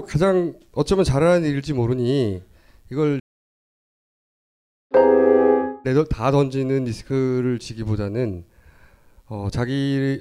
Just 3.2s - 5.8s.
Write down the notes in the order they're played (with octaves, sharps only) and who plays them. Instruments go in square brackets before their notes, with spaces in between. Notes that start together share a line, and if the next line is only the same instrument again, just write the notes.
[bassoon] E2 [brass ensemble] C4 G4 G#4 [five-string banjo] C5 A#5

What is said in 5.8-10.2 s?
내다 다 던지는 리스크를 지기보다는 어, 자기